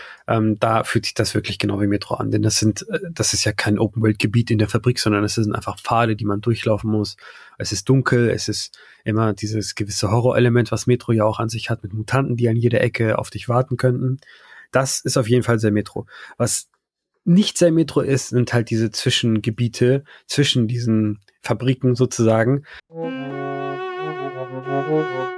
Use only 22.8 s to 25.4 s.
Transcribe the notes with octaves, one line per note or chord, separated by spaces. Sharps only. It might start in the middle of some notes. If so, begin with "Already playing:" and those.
E3
C4
C#3
F#4
D#3
C#3
C3
C3
C#3 F#4
D#3
F#4
C3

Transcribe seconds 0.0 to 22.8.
ähm, da fühlt sich das wirklich genau wie Metro an. Denn das sind, äh, das ist ja kein Open-World-Gebiet in der Fabrik, sondern es sind einfach Pfade, die man durchlaufen muss. Es ist dunkel, es ist immer dieses gewisse Horrorelement, was Metro ja auch an sich hat, mit Mutanten, die an jeder Ecke auf dich warten könnten. Das ist auf jeden Fall sehr Metro. Was nicht sehr Metro ist, sind halt diese Zwischengebiete zwischen diesen Fabriken sozusagen,